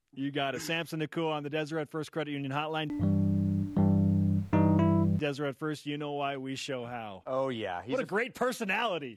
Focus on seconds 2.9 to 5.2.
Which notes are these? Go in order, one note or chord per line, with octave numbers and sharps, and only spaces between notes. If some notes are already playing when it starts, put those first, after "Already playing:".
Already playing: D4
G2 E3 G3
G2 E3 G3
G2 E3 G3 D#4
E4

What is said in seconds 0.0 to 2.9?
You got it. Samson Nacua on the Deseret First Credit Union Hotline.